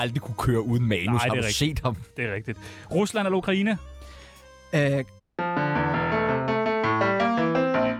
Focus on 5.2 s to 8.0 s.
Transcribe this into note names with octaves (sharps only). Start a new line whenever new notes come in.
F3
D3
E2
E1
A3
C3
A3
A3
A2
G3
A#3
E3
C4
A#1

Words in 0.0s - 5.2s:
aldrig kunne køre uden manus. Nej, har det er du rigtigt. set ham? Det er rigtigt. Rusland eller Ukraine? Øh,